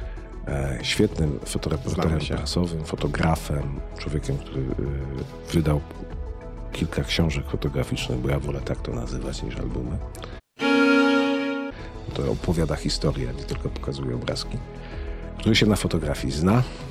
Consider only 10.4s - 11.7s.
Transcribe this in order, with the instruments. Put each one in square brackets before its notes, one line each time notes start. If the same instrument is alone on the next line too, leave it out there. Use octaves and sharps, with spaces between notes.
[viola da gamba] B3 C#4 A#4